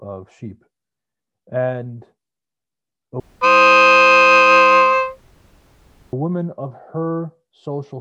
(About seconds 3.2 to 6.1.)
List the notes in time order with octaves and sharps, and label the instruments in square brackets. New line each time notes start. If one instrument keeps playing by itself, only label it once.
[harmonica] C5 D#6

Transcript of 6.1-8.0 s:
woman of her social